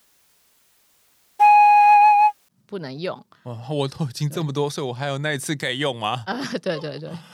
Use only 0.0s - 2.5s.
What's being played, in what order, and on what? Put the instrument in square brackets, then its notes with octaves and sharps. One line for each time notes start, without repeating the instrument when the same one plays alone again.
[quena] G#5